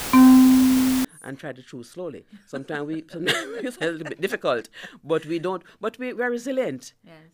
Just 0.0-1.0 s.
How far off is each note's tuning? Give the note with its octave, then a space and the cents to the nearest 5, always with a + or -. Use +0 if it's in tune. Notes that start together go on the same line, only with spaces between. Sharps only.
C4 -20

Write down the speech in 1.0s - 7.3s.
and try to chew slowly. Sometimes we, sometimes it's a little bit difficult, but we don't. But we we're resilient, Yes.